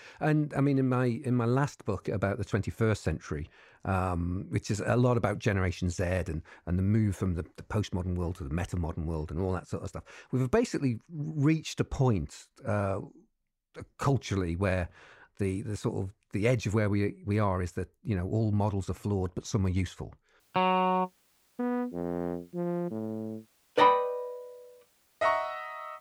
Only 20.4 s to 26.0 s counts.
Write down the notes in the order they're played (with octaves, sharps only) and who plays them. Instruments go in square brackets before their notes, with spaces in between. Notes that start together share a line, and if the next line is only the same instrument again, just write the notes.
[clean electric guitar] F#3
[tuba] B3
F2
F3
A2
[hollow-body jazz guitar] B4 D5 D#5 G5 A5 B5
[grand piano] D#5 E5 F#5 A#5 C#6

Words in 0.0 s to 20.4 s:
And i mean in my in my last book about the 21st century um, which is a lot about generation z and and the move from the, the postmodern world to the metamodern world and all that sort of stuff we've basically reached a point uh, culturally where the the sort of the edge of where we we are is that you know all models are flawed, but some are useful,